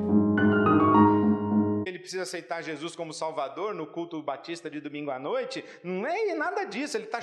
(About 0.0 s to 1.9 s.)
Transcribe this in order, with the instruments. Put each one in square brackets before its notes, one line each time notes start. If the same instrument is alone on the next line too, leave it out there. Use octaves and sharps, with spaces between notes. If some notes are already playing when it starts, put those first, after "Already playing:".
Already playing: [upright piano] F#2 G#3
G#2
G#2 F#6
F6
D#3 D#6
C#6
G#2 A#5
G#2
G#2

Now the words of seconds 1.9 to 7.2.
ele precisa aceitar Jesus como Salvador no culto batista de domingo à noite. Não é nada disso, ele está